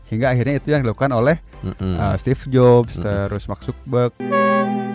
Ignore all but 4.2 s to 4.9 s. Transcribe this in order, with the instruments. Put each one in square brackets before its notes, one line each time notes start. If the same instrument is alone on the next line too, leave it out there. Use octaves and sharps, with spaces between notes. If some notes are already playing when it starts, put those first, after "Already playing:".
Already playing: [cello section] B2 G#3 B3 G4
[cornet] C#5